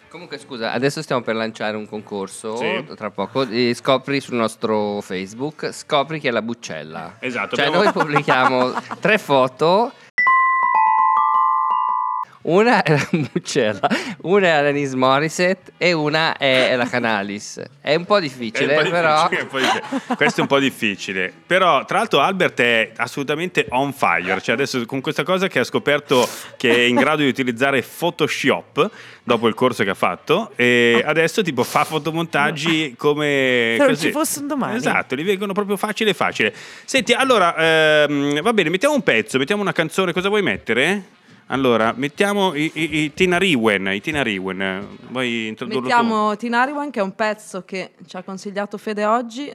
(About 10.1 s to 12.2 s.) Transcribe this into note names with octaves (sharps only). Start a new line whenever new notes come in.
B6
C6
B5
A5
B5
C6
D6
C6
B5
B5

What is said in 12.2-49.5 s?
Una è la Buccella, una è Alanis Morissette e una è la Canalis. È un po' difficile, È un po' però. difficile, è un po' difficile. Questo è un po' difficile. Però, tra l'altro, Albert è assolutamente on fire. Cioè, adesso con questa cosa che ha scoperto che è in grado di utilizzare Photoshop dopo il corso che ha fatto, e adesso tipo fa fotomontaggi come. Se non ci fosse un domani. Esatto, li vengono proprio facile facile. Senti, allora, ehm, va bene, mettiamo un pezzo, mettiamo una canzone. Cosa vuoi mettere? Allora, mettiamo i, i, i Tina Riwen. I Tina Riwen. Vuoi introdurlo tu? Mettiamo Tinariwan, che è un pezzo che ci ha consigliato Fede oggi.